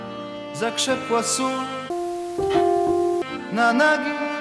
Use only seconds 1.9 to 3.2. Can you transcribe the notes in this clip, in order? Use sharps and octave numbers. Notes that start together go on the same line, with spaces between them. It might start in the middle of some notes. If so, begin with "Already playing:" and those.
Already playing: F4
G4
F4
F4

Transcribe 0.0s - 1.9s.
zakrzepła sól